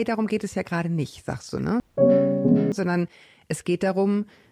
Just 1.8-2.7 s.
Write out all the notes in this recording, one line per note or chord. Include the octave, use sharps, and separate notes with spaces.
C#3 G3 B3 C#5
C#3 E3 G#3 B3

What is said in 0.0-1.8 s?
Darum geht es ja gerade nicht, sagst du, ne?